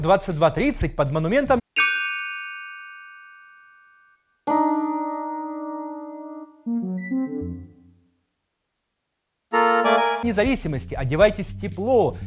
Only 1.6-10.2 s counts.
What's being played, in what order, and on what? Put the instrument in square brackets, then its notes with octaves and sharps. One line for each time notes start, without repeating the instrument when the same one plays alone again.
[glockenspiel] D6 F#6 G6 C#7 D#7 F7
[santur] D4 D#4
[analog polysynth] A#3
F#3
B6
C4
D3
F2
[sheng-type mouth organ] A#3 F4 A4 A#5
A3 A#3 D5 G#5
A#4 G#5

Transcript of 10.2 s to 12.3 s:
независимости. Одевайтесь тепло,